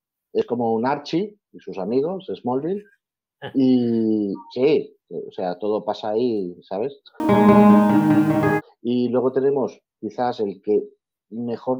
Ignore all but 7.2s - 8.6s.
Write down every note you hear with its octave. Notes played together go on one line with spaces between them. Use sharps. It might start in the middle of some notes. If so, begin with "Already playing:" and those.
Already playing: A#3 D#4
G#3
G#3
D#4
D#3
D#3
D#3
G#4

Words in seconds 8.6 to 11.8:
Y luego tenemos quizás el que mejor